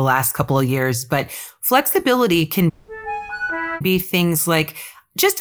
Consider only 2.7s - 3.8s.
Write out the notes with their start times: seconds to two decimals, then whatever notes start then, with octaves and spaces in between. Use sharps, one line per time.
2.88 A4
3.05 G#5
3.31 F#6
3.50 E4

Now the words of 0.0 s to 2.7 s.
last couple of years. But flexibility can